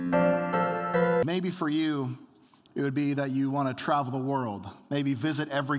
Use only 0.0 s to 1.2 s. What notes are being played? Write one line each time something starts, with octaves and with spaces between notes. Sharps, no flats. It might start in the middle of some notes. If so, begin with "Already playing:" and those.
Already playing: F2
F3 D4
F3 A4
F3 B4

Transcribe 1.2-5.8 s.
Maybe for you, it would be that you want to travel the world, maybe visit every